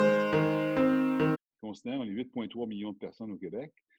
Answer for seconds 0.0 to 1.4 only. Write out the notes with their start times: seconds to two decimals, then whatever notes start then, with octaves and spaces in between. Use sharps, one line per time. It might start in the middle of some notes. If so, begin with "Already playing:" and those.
Already playing: D#3 G#3 C5
0.33 D#3
0.77 C4
1.20 D#3